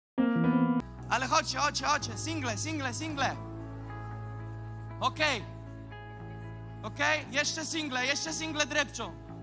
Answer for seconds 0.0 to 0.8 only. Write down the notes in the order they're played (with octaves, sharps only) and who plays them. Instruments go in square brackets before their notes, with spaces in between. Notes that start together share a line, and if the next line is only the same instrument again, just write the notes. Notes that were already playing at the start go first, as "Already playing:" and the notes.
[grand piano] A#3 [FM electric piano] C4
[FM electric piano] E3
[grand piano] B3
[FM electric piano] C4